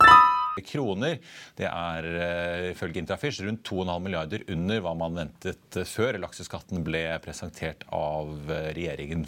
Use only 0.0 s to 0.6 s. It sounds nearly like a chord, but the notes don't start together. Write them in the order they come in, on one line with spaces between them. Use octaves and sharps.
E6 A6 B5 D#6